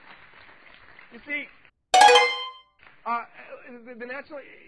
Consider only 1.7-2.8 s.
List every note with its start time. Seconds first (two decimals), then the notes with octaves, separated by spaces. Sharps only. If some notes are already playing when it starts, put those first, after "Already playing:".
1.94 F#5
2.01 G#5
2.08 B4
2.15 C6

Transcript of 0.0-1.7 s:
You see,